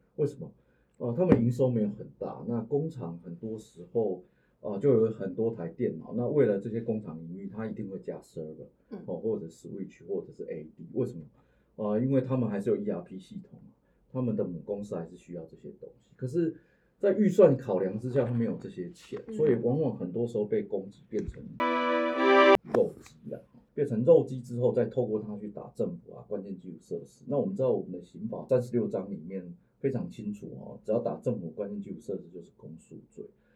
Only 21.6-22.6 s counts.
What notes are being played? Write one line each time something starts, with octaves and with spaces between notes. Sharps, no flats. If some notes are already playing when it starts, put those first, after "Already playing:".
Already playing: B3 E4 B4 D5
C4 E4 G4 D5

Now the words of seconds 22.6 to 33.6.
肉鸡了。变成肉鸡之后，再透过它去打政府啊，关键基础设施。那我们知道我们的刑法三十六章里面非常清楚哦，只要打政府关键基础设施就是公诉罪。